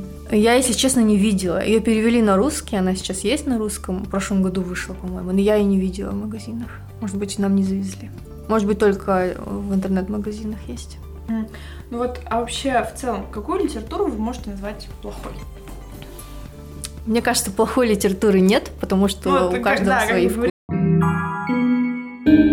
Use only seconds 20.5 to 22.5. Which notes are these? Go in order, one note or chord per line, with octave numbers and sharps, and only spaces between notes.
F2 E3 G3
G#5 B5 D6 D#6 F6 G#6
B3 C#7
G1 D2 A3 D4 D#4 G6